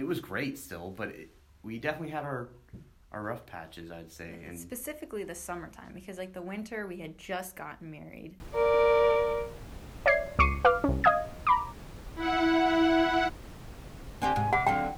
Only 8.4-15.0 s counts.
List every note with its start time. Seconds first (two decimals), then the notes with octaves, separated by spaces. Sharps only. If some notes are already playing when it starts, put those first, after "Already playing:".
8.55 A#4 D5
10.06 C#5 D5 E5 G#6 C7
10.39 C#2 C#6 D6 C7 C#7 D#7
10.65 B4 F5 D6 F6
10.84 C2 C#4
11.04 D#5 F5 D#6 G#6
11.47 A#5 B5 D6
12.15 E4 F#5
14.22 D3 C4 G4 G#5
14.36 G#2 C3
14.53 C3 F#5 D6
14.67 D3 F#3 C4 F5 G5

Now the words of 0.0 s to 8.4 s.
it was great still but it, we definitely had our our rough patches, I'd say. And specifically the summertime because like the winter we had just gotten married.